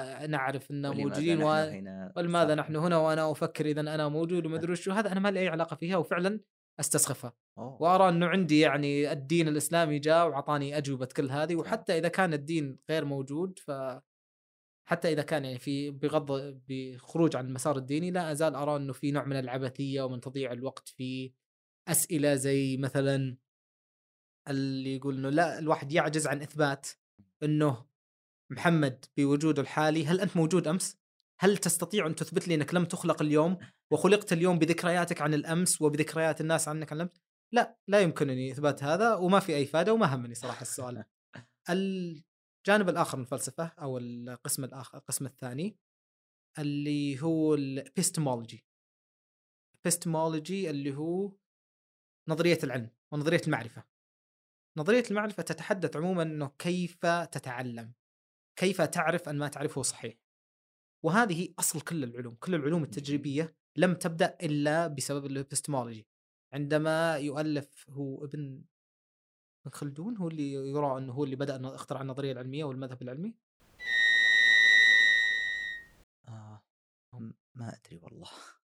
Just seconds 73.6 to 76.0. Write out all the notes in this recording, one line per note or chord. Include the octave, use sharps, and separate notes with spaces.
A#6 B6